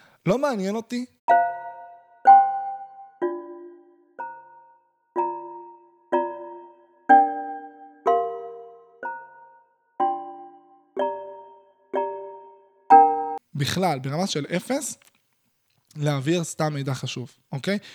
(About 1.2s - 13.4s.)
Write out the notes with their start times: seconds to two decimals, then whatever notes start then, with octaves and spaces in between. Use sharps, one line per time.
1.28 C5 F5 A#5
2.25 C5 G5 C6
3.22 D4 F4 D5
4.19 C5 A#5
5.16 F4 D5 A#5
6.12 F4 D5 A#5
7.09 D4 A#4 D5 G5
8.06 G4 A#4 F5 C6
9.03 C5 A#5
10.00 D4 F4 D5 G5 C6
10.97 G4 D5 A#5
11.94 G4 D5 A#5
12.90 D4 A#4 G5 A#5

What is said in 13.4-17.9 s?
בכלל, ברמה של אפס, להעביר סתם מידע חשוב, אוקיי?